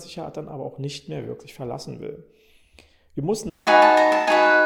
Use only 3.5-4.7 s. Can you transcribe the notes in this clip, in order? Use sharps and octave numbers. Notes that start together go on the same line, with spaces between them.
D#4 F#4 B4 G#5
A5
A#5
A5
D#4 F#4 B4 G#5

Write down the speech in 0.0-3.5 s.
sich ja dann aber auch nicht mehr wirklich verlassen will. Wir mussten